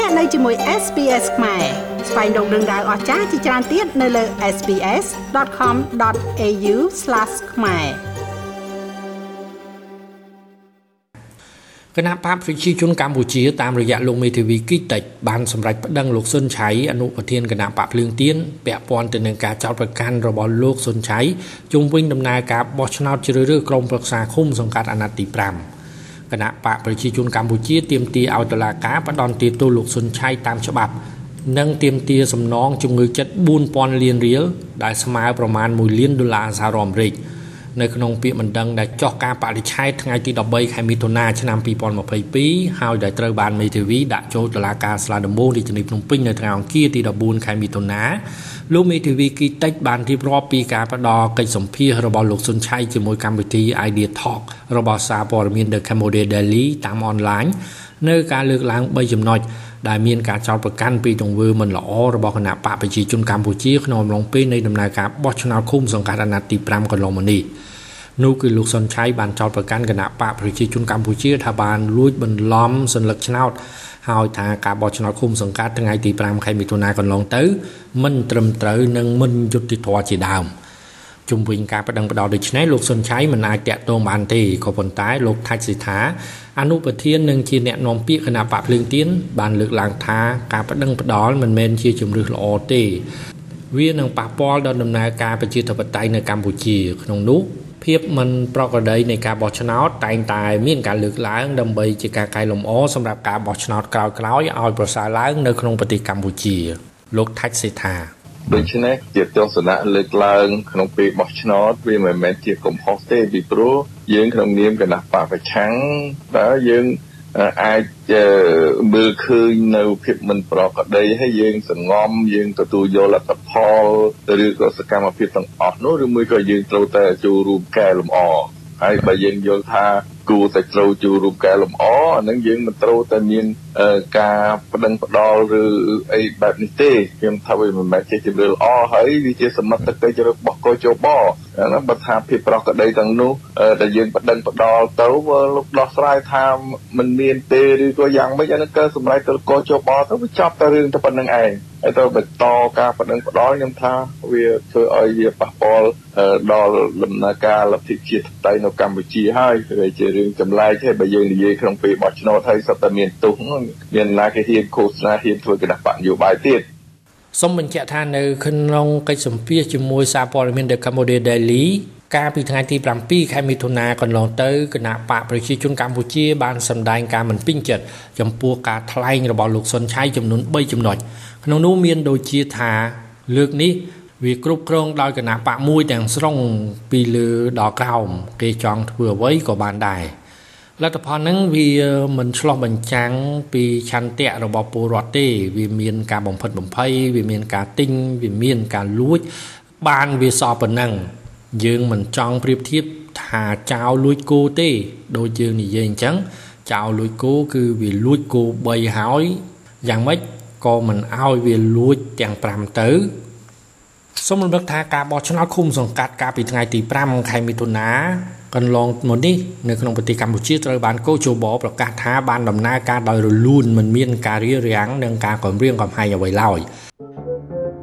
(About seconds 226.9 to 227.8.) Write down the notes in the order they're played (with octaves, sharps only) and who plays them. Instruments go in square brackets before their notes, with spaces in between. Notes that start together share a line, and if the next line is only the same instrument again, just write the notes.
[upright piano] C#3 [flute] A4
[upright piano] D2 D3
[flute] B4
[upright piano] F2 F3 [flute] C5
[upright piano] F3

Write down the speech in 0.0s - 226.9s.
លោកអ្នកនៅជាមួយ SPS ខ្មែរ ស្វែងរកដឹងដៅអស្ចារ្យជាច្រើនទៀតនៅលើ SPS.com.au/ ខ្មែរគណៈបកប្រជាជនកម្ពុជាតាមរយៈលោកមេធាវីគីតិចបានសម្រេចប្តឹងលោកសុនឆៃអនុប្រធានគណៈបកភ្លើងទៀនពាក់ព័ន្ធទៅនឹងការចោទប្រកាន់របស់លោកសុនឆៃ ជុំវិញដំណើរការបោះឆ្នោតជ្រើសរើសក្រុមប្រឹក្សាឃុំសង្កាត់អាណត្តិទី5 គណៈបកប្រជាជនកម្ពុជាទាមទារឲ្យតុលាការផ្តន្ទាទោសលោកសុនឆៃតាមច្បាប់និងទាមទារសំណងជំងឺចិត្ត 4000លានរៀល ដែលស្មើប្រមាណ1លានដុល្លារសហរដ្ឋអាមេរិក។ នៅក្នុងពាក្យបណ្ដឹងដែលចោះការបរិច្ឆេទថ្ងៃទី13ខែមិថុនាឆ្នាំ 2022ហើយដែលត្រូវបានមេធាវីដាក់ចូលតុលាការស្លាដំបងរាជធានីភ្នំពេញនៅថ្ងៃអង្គារទី14ខែមិថុនា លោកមេធាវីគីតិចបានរៀបរាប់ពីការផ្ដល់កិច្ចសម្ភាសរបស់លោកសុនឆៃជាមួយកម្មវិធី Idea Talk របស់សារព័ត៌មាន The Cambodia Daily តាមអនឡាញ នៅការលើកឡើង3ចំណុច ដែលមានការចោទប្រកាន់ពីទង្វើមិនល្អរបស់គណៈបកប្រជាជនកម្ពុជាក្នុងអំឡុងពេលនៃដំណើរការបោះឆ្នោតឃុំសង្កាត់អាណត្តិទី5កន្លងមកនេះ នោះគឺលោកសុនឆៃបានចោទប្រកាន់គណៈបកប្រជាជនកម្ពុជាថាបានលួចបន្លំសัญลักษณ์ឆ្នោត ហើយថាការបោះឆ្នោតឃុំសង្កាត់ថ្ងៃទី5ខែមិថុនាកន្លងទៅ មិនត្រឹមត្រូវនិងមិនយុត្តិធម៌ជាដើមជុំវិញការបដិងបដោដូចនេះលោកសុនឆៃមិនអាចតាក់ទងបានទេក៏ប៉ុន្តែលោកថាច់សិដ្ឋាអនុប្រធាននិងជាអ្នកនាំពាក្យគណៈបកភ្លើងទៀនបានលើកឡើងថាការបដិងបដោមិនមែនជាជំរឿសល្អទេវានឹងប៉ះពាល់ដល់ដំណើរការប្រជាធិបតេយ្យនៅកម្ពុជាក្នុងនោះភាពមិនប្រក្រតីនៃការបោះឆ្នោតតែងតែមានការលើកឡើងដើម្បីជាការកែលម្អសម្រាប់ការបោះឆ្នោតក្រោយៗឲ្យប្រសើរឡើងនៅក្នុងប្រទេសកម្ពុជាលោកថាច់សេដ្ឋាដូច្នេះជាទស្សនៈលើកឡើងក្នុងពេលបោះឆ្នោតវាមិនមែនជាកំហុសទេពីព្រោះយើងក្នុងនាមគណៈបពប្រឆាំងតើយើងអាចមើលឃើញនៅភាពមិនប្រក្រតីហើយយើងសង្ងំយើងទទួលយកលទ្ធផលឬក៏សកម្មភាពទាំងអស់នោះឬមួយក៏យើងត្រូវតែចូលរួមកែលម្អហើយបើយើងយល់ថាគួរតែត្រូវចូលរូបកែលម្អអានឹងយើងមិនត្រូវតែមានការបដិងផ្ដាល់ឬអីបែបនេះទេខ្ញុំថាវាមិនមែនជាជំរឿល្អហើយវាជាសមត្ថកិច្ចរបស់កោជបណាបើថាភាពប្រកដីទាំងនោះដែលយើងបដិងផ្ដាល់ទៅលោកដោះស្រាយថាมันមានទេឬក៏យ៉ាងម៉េចអានឹងក៏សម្រាប់ទៅកោជបទៅវាចប់តែរឿងតែប៉ុណ្្នឹងឯងហើយទៅបន្តការបដិងផ្ដាល់ខ្ញុំថាវាធ្វើឲ្យវាប៉ះពាល់ដល់ដំណើរការលទ្ធិជាតិតៃនៅកម្ពុជាហើយវាជារឿងចម្លែកទេបើយើងនិយាយក្នុងពេលបោះឆ្នោតហើយសុទ្ធតែមានទុះមានណាគេហ៊ានឃោសនាហ៊ានធ្វើគណៈបកនយោបាយទៀត សូមបញ្ជាក់ថានៅក្នុងកិច្ចសម្ភាសជាមួយសារព័ត៌មាន The Cambodia Daily កាលពីថ្ងៃទី7ខែមិថុនាកន្លងទៅគណៈបកប្រជាជនកម្ពុជាបានសម្ដែងការមិនពេញចិត្ត ចំពោះការថ្លែងរបស់លោកសុនឆៃចំនួន3ចំណុច ក្នុងនោះមានដូចជាថាលើកនេះវាគ្រប់គ្រងដោយគណៈបកមួយទាំងស្រុងពីលើដល់ក្រោមគេចង់ធ្វើអ្វីក៏បានដែរលទ្ធផលហ្នឹងវាមិនឆ្លោះបញ្ចាំងពីឆន្ទៈរបស់ពលរដ្ឋទេវាមានការបំផិតបំភ័យវាមានការទិញវាមានការលួចបានវាសអប៉ុណ្ណឹងយើងមិនចង់ប្រៀបធៀបថាចៅលួចគោទេដូចយើងនិយាយអញ្ចឹង ចៅលួចគោគឺវាលួចគោ3ហើយ យ៉ាងម៉េច ក៏មិនឲ្យវាលួចទាំង5ទៅ សូមរំលឹកថាការបោះឆ្នោតឃុំសង្កាត់កាលពីថ្ងៃទី5ខែមិថុនា កន្លងមកនេះនៅក្នុងប្រទេសកម្ពុជាត្រូវបានកោជបប្រកាសថាបានដំណើរការដោយរលូនមិនមានការរារាំងនិងការគំរាមកំហែងអ្វីឡើយ